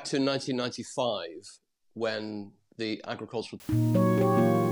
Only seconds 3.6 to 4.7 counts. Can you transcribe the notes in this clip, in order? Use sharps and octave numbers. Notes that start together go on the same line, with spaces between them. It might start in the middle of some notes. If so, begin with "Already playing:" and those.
A#2 D#4
F#3 C#5
G4 C#5
E3 A#3 F4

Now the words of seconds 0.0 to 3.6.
to 1995, when the Agricultural